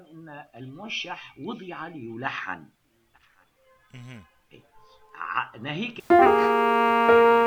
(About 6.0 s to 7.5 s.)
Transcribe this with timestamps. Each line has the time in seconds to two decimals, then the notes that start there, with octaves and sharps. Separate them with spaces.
6.10 F4
6.19 C4 G4
6.26 A#3 G#4
7.09 A#4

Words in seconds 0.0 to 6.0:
إن الموشح وضع ليلحن. ناهيك